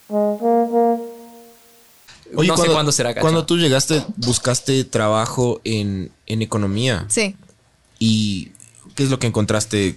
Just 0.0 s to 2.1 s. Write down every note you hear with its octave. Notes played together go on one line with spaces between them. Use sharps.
G#3
A#3
A#3